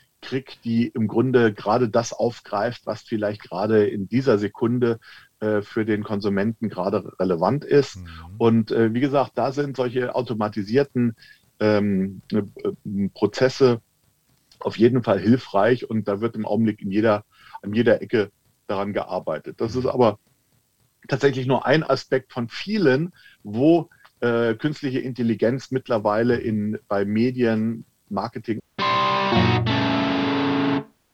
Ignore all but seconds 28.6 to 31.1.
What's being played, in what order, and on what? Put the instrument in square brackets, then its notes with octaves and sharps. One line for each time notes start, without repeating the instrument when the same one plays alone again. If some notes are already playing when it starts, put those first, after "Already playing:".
[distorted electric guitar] G3 C6
[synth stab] F#2 A#2 [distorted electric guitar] D#4 F#4
[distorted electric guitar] C#3 A3